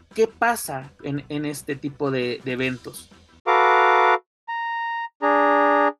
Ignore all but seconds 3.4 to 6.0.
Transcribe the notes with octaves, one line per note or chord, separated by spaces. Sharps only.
F#4 A4 B4 F5 A#5 D6
A#5
D4 G#4 A#5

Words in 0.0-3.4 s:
qué pasa en, en este tipo de, de eventos.